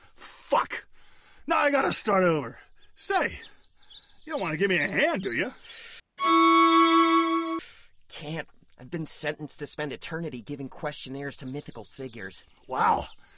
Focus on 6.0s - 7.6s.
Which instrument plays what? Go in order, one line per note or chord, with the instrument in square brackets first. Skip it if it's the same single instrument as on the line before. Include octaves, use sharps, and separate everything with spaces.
[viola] E4 C#6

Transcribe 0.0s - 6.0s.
Fuck! Now I gotta start over. Say, you don't want to give me a hand, do you?